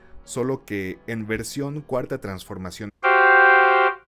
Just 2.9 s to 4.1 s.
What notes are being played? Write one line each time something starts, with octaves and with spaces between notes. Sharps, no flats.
F#4 G4 C5 F5 G5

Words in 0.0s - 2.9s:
solo que en versión cuarta transformación